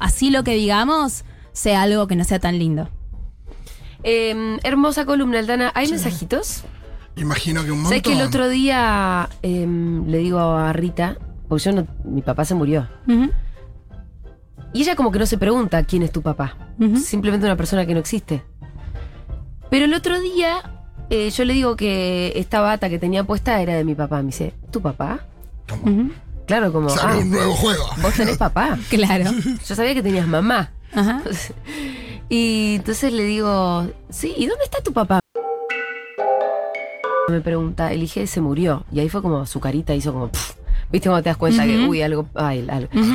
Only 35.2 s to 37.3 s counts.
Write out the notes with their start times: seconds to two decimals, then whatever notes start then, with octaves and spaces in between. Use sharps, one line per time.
35.35 A#4 G5
35.69 E6 F#6 B6 C#7 E7 F7
36.18 G#4 C5 D#5 E5 G5 G#5
36.41 D5 E5
36.75 C#7
37.04 A4 C5 B5 D6 F#6